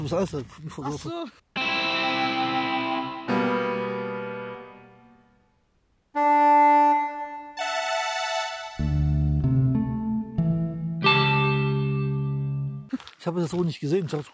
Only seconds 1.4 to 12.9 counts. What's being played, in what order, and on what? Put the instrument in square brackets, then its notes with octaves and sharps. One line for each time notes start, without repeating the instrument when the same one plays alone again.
[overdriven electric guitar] C4 E4
[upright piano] B2 G3 A#3 B3
[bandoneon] D4
[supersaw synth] E5 F#5 A5
[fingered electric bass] D2
C3
A3
E3
[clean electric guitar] C#2 G4 A5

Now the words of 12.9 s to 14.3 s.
Ich habe das so nicht gesehen. Ich dachte,